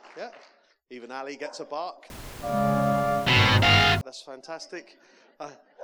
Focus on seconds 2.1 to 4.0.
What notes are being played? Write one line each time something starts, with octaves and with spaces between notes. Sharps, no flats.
C#3 G#3 D5 F5
G1 G#2 B2 D#3 F#3 C4
F#4 G#4 F5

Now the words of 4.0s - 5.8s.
That's fantastic. Uh,